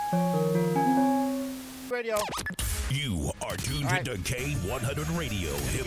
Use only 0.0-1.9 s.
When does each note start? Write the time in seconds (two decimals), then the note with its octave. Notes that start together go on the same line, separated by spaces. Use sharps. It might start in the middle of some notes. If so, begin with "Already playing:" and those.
Already playing: G#5
0.12 F3 C#5
0.33 D#3 A#4
0.54 F3 F4
0.75 C#4 G#5
0.86 C4
0.97 C4 C#5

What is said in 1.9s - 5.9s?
Radio. You are tuned All right. to K100 Radio, hip